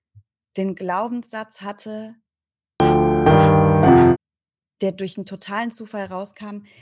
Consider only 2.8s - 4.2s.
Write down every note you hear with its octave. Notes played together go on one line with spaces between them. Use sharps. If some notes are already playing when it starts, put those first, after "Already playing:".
Already playing: D2 D3 F3 G5
G2 D#3 G5
F2 C3 F3 F#5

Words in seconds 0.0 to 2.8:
den Glaubenssatz hatte,